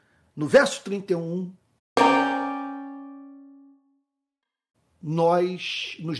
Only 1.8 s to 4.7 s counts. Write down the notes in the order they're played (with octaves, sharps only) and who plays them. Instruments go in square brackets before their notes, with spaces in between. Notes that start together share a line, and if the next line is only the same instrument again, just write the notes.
[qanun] C#4 D5 G5 [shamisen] C5 A#5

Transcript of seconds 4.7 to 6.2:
nós nos